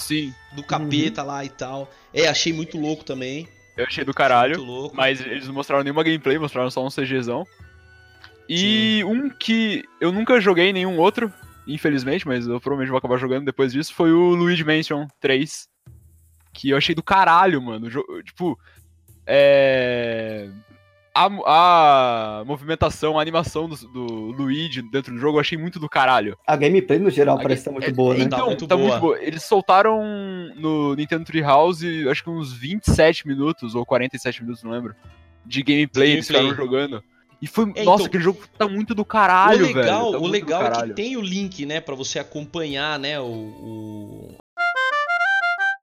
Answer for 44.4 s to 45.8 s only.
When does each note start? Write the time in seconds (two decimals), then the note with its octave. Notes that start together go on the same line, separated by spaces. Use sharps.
44.58 F5
44.75 C5
44.91 D5
45.08 F5
45.19 F5
45.25 G5
45.41 F5
45.59 G5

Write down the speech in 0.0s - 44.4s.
Sim. Do capeta uhum. lá e tal. É, achei muito louco também. Eu achei do caralho. Muito louco. Mas eles não mostraram nenhuma gameplay, mostraram só um CGzão. E Sim. um que eu nunca joguei nenhum outro, infelizmente, mas eu provavelmente vou acabar jogando depois disso, foi o Luigi Mansion 3 que eu achei do caralho, mano. Tipo, é. A, a movimentação, a animação do, do, Luigi dentro do jogo eu achei muito do caralho. A gameplay no geral a parece game... muito é, boa, né? Então, tá, muito, tá boa. muito boa. Eles soltaram no Nintendo Treehouse, acho que uns 27 minutos ou 47 minutos, não lembro, de gameplay, eles ficaram jogando. E foi. É, nossa, então, aquele jogo tá muito do caralho, o legal, velho. Tá o legal é que tem o link, né, para você acompanhar, né, o, o,